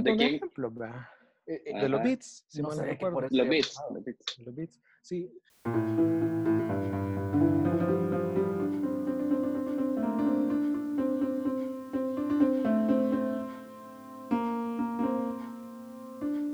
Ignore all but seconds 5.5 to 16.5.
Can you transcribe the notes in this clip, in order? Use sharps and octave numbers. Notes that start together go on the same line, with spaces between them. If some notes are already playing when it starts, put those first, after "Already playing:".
A#2
A2
E3
E3
A2
A2
G2
G2
G2
D3
E3
F3
E3
F3
G3
F3
G3
D4
C4
C4
D4
C4
D4
C4
D4
C4
A3
A#3
D4
C4
D4
D4
C4
C4
C4
C4
D4
D4
C4
A3
C4
C4
A#3
A#3
A#3
C4
D4